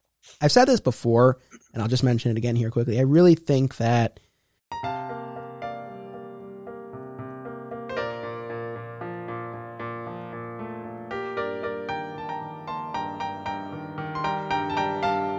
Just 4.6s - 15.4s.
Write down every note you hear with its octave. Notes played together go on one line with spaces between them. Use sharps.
A#5
C3 F5 A5
A#3
A#3
A#3 D5 F5
G3
A#3
G3
A#3
C3
C3
A#3
A#3
C5
A#2 A#4 D5
A#2
A#2
A#2
F3
A#2
A#2
A#2
F3
A#2
A3
A#2
A#3 G4 A#4
G2 A#4 D5
G2 A#4 D5
D#3 G5 A#5
D#3 A5
G5 A#5
D#3
A#3 A5 C6
G2 G5 A#5
G2 G5 A#5
G2 G5 A#5
D#3
D#3
C6
G3 G5 A#5
G2 G5 A#5
A5
G3 G5 A#5
G2 F5 A5